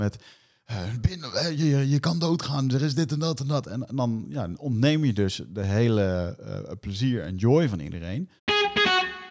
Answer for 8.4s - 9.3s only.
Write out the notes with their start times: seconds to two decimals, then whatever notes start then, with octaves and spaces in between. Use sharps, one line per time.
8.49 G#4
8.77 G#4
8.86 F#4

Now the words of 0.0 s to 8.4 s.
Met eh, je, je kan doodgaan, er is dit en dat en dat. En, dan ja, ontneem je dus de hele plezier en joy van iedereen.